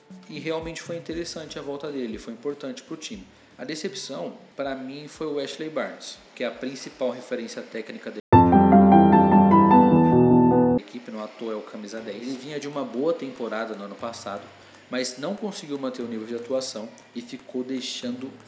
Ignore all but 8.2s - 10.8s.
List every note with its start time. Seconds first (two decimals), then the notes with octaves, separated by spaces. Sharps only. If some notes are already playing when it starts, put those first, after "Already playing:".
8.32 F2 A5
8.52 G3 G5
8.72 G3 F5
8.92 E3 G5
9.12 G3 A5
9.32 G3 A5
9.51 E3 B5
9.71 B3 A5
9.91 E2
10.12 B2
10.30 E2
10.51 B3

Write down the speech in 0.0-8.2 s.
e realmente foi interessante a volta dele, foi importante para o time. A decepção, para mim, foi o Ashley Barnes, que é a principal referência técnica da